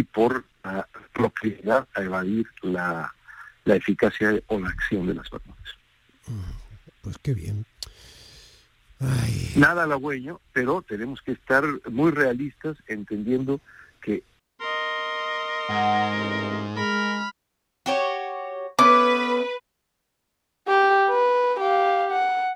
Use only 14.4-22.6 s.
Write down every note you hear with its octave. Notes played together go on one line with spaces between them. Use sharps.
A#4 D#5 C6
G#2 F#5
A1 C3
G#3 A#4 B5 F6
F#4 G4 C#5
A3 B3 C#4 B4 D6
G4 G5
B4
G4 F5
F#5